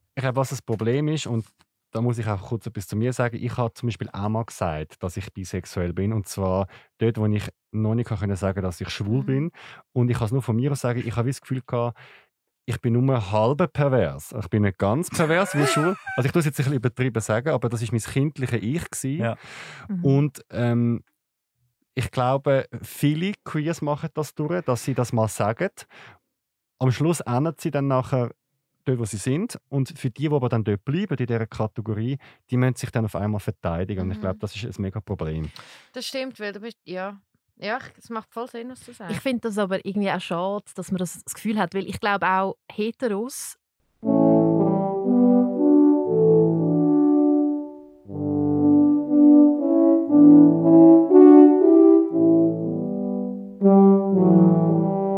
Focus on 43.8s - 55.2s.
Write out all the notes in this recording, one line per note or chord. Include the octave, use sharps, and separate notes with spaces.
A2 E3 A3 C#4
G3
G3 B3
D4 F#4
A2 E3 F#4 A4
D4 F#4
G2 D3
B3 D4
B3 D4
C#4 E4
A2 E3 B3 D4
C#4 E4
D4 F#4
E4 G4
A2 E3 C#4 E4
G3 B3
G3
A2 E3 F#3
G3